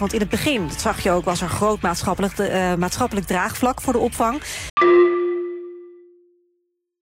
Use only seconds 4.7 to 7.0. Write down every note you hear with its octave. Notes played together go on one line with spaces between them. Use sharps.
F4 D6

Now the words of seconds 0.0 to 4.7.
Want in het begin, dat zag je ook, was er groot maatschappelijk, uh, maatschappelijk draagvlak voor de opvang.